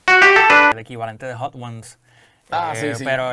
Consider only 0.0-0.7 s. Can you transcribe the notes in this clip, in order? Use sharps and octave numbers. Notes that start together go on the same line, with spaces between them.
F#4
G4
A4
D4 B4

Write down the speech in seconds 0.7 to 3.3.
el equivalente de Hot Ones. Ah, eh, sí, sí. Pero